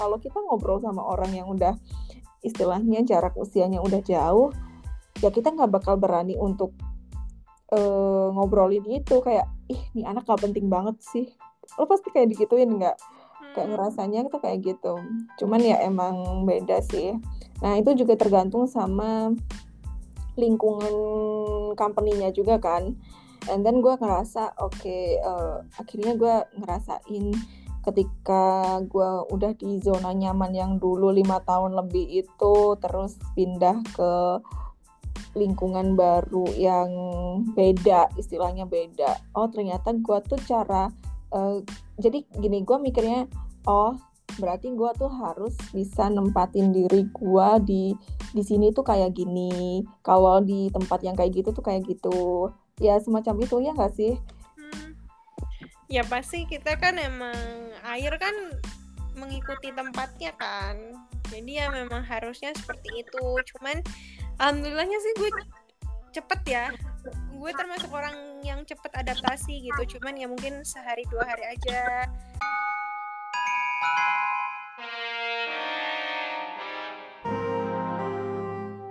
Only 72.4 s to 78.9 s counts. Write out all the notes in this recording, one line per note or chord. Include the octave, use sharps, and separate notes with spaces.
G#5 D#6 F#6 C#7
B5 G#6 D#7 F7
C#7 D7
G#5 B5 E6 F#6 D7 D#7
C6 G#6 C7
A#3
F3 F#3 D4 D#4
G#2 C3 G3
F2 G#2 F3 G#3 C4 A#4
G4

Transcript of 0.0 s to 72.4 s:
Kalau kita ngobrol sama orang yang udah istilahnya jarak usianya udah jauh ya kita nggak bakal berani untuk eh, ngobrolin itu. Kayak ih nih anak gak penting banget sih. Lo pasti kayak digituin nggak? Kayak Hmm. ngerasanya tuh kayak gitu. Cuman ya emang beda sih nah itu juga tergantung sama lingkungan company-nya juga kan. And then gue ngerasa oke eh, akhirnya gue ngerasain ketika gue udah di zona nyaman yang dulu lima tahun lebih itu terus pindah ke lingkungan baru yang beda istilahnya beda. Oh ternyata gue tuh cara eh, jadi gini gue mikirnya oh berarti gue tuh harus bisa nempatin diri gue di di sini tuh kayak gini kalau di tempat yang kayak gitu tuh kayak gitu ya semacam itu ya nggak sih Hmm. Ya pasti kita kan emang air kan mengikuti tempatnya kan. Jadi ya memang harusnya seperti itu. Cuman alhamdulillahnya sih gue cepet ya. Gue termasuk orang yang cepet adaptasi gitu. Cuman ya mungkin sehari dua hari aja